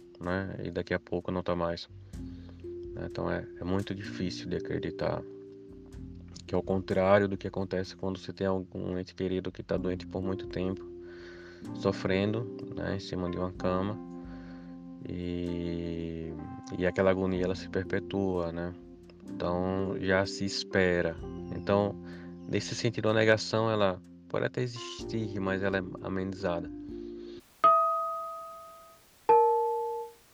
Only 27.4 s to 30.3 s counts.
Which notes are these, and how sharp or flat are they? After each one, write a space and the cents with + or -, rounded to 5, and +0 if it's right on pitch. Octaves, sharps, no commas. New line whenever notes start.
E5 +10 D#6 +15
A#4 +0 A5 -15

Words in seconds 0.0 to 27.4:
né? E daqui a pouco não está mais. Então é, é muito difícil de acreditar que é o contrário do que acontece quando você tem algum ente querido que está doente por muito tempo, sofrendo, né, em cima de uma cama e, e aquela agonia ela se perpetua, né? Então já se espera. Então, nesse sentido, a negação ela pode até existir, mas ela é amenizada.